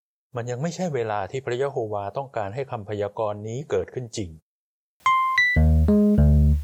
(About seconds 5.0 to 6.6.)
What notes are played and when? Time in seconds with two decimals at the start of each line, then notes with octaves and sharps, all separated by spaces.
5.06 C6
5.38 B6
5.56 D#2
5.88 G#3
6.18 D2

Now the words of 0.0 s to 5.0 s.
มันยังไม่ใช่เวลาที่พระยะโฮวาต้องการให้คำพยากรณ์นี้เกิดขึ้นจริง